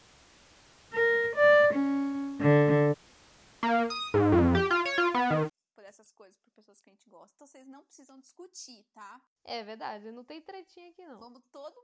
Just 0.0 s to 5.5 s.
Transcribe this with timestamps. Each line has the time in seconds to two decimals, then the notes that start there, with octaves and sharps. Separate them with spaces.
0.93 A#4
1.36 D5
1.73 C#4
2.40 D3
3.63 A#3
3.90 D#6
4.14 G#2
4.32 F2
4.55 G4
4.71 F4
4.85 C#5
4.98 F4
5.14 B3
5.31 D#3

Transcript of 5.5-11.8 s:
por essas coisas, por pessoas que a gente gosta. Então vocês não precisam discutir, tá? É verdade, não tem tretinha aqui não. Vamos todo